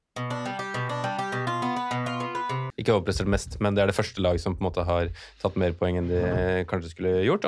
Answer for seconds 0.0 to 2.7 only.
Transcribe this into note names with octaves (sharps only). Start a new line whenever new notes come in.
B2
D4
G3
G4
B2
D4
G3
G4
B2
F4
B3
B4
B2
F4
B3
B4
C3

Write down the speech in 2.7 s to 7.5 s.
Ikke overprestert mest, men det er det første laget som på en måte har tatt mer poeng enn de kanskje skulle gjort.